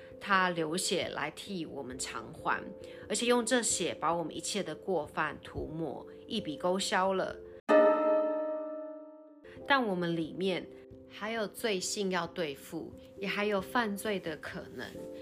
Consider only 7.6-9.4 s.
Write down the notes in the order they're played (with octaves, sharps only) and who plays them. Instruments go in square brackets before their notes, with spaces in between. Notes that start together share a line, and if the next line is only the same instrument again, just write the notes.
[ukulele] D4 D#4 A4 D#5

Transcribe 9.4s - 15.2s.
但我们里面还有罪性要对付，也还有犯罪的可能，